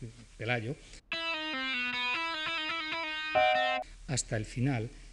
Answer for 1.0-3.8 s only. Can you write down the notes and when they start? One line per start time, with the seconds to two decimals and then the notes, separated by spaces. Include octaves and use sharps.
1.13 E4
1.34 D#4
1.53 C4
1.74 B3
1.93 B3
2.14 E4
2.34 D#4
2.46 E4
2.58 D#4
2.69 E4
2.80 D#4
2.92 E4
3.03 D#4
3.35 C4 D#5 F#5
3.55 C4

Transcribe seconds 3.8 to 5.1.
hasta el final,